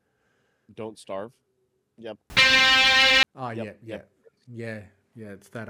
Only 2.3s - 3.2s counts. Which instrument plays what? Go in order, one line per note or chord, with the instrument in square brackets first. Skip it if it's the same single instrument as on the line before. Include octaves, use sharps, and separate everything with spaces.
[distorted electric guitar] C4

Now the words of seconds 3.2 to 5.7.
Oh Yep, yeah yeah yep. yeah yeah it's that